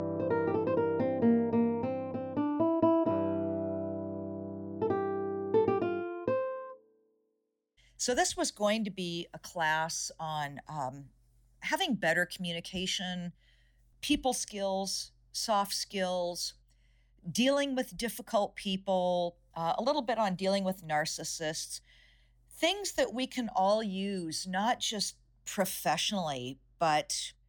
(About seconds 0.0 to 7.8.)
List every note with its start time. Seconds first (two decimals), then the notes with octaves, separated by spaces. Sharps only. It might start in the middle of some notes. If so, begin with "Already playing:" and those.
Already playing: G2 E3 G3
0.20 C5
0.30 A#4
0.47 G4
0.54 A4
0.67 C5
0.77 A#4
0.99 C4
1.22 A#3
1.53 A#3
1.83 C4
2.14 C4
2.37 D4
2.60 E4
2.82 E4
3.05 G2 E3 G3 E4
4.82 A4
4.90 G4
5.54 A4
5.68 G4
5.82 F4
6.28 C5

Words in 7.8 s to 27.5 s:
So this was going to be a class on um, having better communication, people skills, soft skills, dealing with difficult people, uh, a little bit on dealing with narcissists, things that we can all use, not just professionally, but